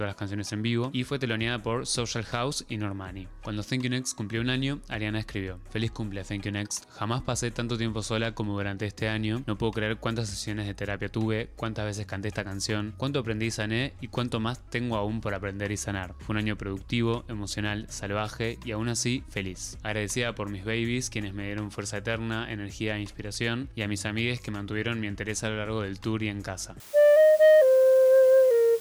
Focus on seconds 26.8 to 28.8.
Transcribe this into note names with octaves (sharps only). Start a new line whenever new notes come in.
D5
D#5
D#5
C5
A#4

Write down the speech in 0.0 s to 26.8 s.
todas las canciones en vivo, y fue teloneada por Social House y Normani. Cuando Thank You Next cumplió un año, Ariana escribió, Feliz cumple Thank You Next, jamás pasé tanto tiempo sola como durante este año, no puedo creer cuántas sesiones de terapia tuve, cuántas veces canté esta canción, cuánto aprendí y sané y cuánto más tengo aún por aprender y sanar. Fue un año productivo, emocional, salvaje y aún así feliz. Agradecida por mis babies, quienes me dieron fuerza eterna, energía e inspiración, y a mis amigues que mantuvieron mi interés a lo largo del tour y en casa.